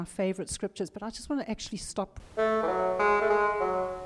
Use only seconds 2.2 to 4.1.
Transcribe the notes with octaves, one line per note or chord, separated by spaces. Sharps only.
A3
E3
F#3
G#3
A3
G#3
F#3